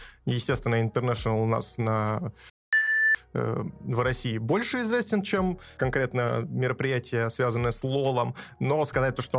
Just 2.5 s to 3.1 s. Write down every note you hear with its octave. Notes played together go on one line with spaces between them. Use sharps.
A6